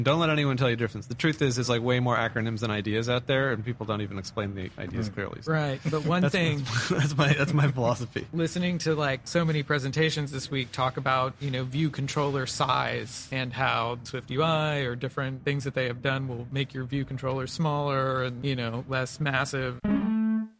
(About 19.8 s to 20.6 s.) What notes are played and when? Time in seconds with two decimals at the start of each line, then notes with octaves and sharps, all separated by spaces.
19.84 G#3
19.90 C#4
19.96 G3
20.02 A3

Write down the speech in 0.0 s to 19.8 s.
Don't let anyone tell you the difference. The truth is, there's like way more acronyms than ideas out there, and people don't even explain the ideas clearly. So Right, but one that's, thing that's my that's my philosophy. listening to like so many presentations this week talk about you know view controller size and how Swift UI or different things that they have done will make your view controller smaller and you know less massive.